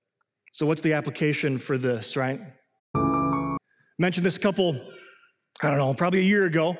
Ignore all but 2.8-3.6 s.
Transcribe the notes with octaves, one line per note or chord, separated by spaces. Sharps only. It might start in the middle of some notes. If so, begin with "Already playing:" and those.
C#2 C#3 E3 A3 E4 D6
D6
C#6